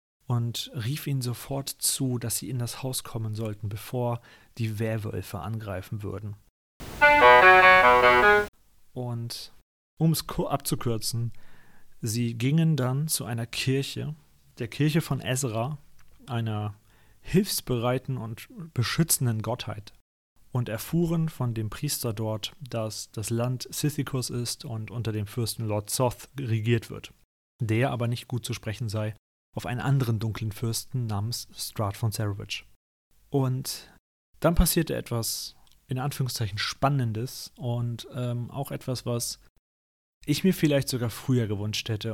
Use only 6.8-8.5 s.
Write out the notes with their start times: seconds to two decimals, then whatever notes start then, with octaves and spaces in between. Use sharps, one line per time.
7.02 D4
7.21 B2
7.42 F#3
7.61 F#3
7.83 B2
8.02 B2
8.22 G#3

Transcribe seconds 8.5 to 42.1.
Und um es abzukürzen, sie gingen dann zu einer Kirche, der Kirche von Ezra, einer hilfsbereiten und beschützenden Gottheit und erfuhren von dem Priester dort, dass das Land Scythicus ist und unter dem Fürsten Lord Soth regiert wird, der aber nicht gut zu sprechen sei auf einen anderen dunklen Fürsten namens Strahd von Sarovich. Und dann passierte etwas in Anführungszeichen Spannendes und ähm, auch etwas, was ich mir vielleicht sogar früher gewünscht hätte.